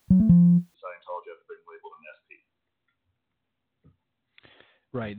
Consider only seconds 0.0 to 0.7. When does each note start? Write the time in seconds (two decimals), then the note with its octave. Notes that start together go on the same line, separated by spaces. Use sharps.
0.10 F#3
0.20 A3
0.29 F3